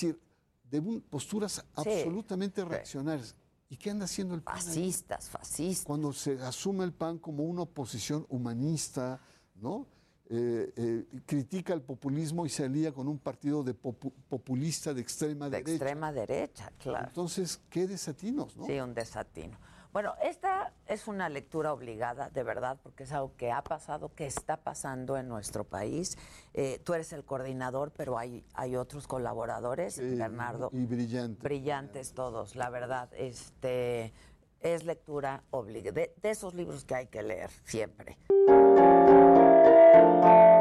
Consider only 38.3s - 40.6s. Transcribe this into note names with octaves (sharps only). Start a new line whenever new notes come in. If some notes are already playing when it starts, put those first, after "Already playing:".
Already playing: G4
G3 A#3 C#4
F3 C#4 G4 D5
F3 C#4 G4 D5
E4 A#4 D5
E4 A#4 D5
F3 A3 D4
F3 A3 D4